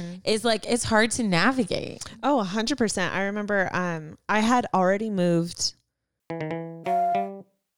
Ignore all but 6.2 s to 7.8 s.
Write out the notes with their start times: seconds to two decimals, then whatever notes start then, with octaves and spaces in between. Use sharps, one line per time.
6.30 E3
6.41 D#3
6.51 E3
6.86 F#3 F5
7.15 G3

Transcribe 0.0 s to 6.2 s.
is like it's hard to navigate. Oh, 100%. I remember um I had already moved